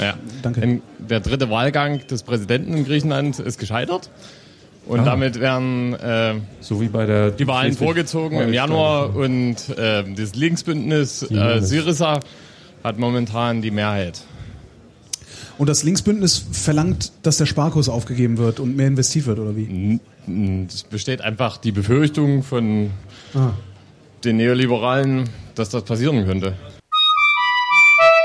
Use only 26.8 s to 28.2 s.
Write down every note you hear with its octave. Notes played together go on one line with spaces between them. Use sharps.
D#6
D6
B5
D6
E5